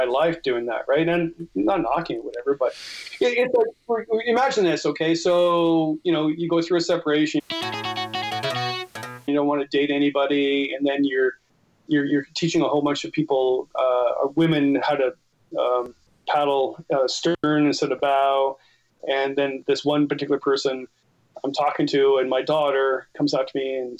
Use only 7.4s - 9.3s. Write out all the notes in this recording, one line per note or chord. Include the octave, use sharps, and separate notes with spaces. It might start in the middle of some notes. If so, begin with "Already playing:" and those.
E4
A2 F#4
G#4
F#4
F#4
F#4
G#4
A2 F#4
C#3 E4
B2
F#4
A2
B2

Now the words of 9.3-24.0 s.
you don't want to date anybody and then you're you're, you're teaching a whole bunch of people, uh, women, how to um, paddle uh, stern instead of bow. And then this one particular person I'm talking to, and my daughter comes out to me and